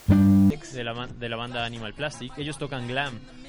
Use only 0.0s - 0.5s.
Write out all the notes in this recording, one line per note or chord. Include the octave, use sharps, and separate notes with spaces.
G2 G3 B3 D4